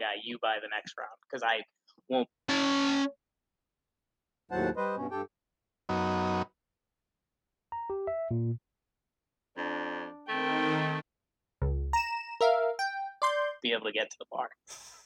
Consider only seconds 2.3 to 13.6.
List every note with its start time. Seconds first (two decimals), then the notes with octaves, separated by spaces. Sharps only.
2.49 C#4 A5
4.51 D#2 A2 F#3 C5 F#5 A5
4.76 G3 B4 C5 D#5
4.96 G2 B2 C#4
5.11 G2 G4 A4 G5
5.89 F#2 F#3 B3 D#4
7.72 A#5
7.90 G4
8.07 E5
8.31 A#2
9.57 F2 D4
10.29 D#3 A3 C4 G5
11.62 C#2
11.93 A#5 E7
12.41 A#4 E5 F5
12.79 G5
13.22 D5 C6 G6